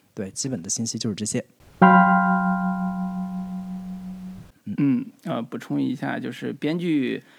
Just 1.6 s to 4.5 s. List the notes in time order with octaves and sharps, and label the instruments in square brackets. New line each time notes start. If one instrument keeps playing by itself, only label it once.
[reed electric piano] F#3 F5 G5 B5 C6 F6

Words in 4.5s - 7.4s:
嗯，呃，补充一下，就是编剧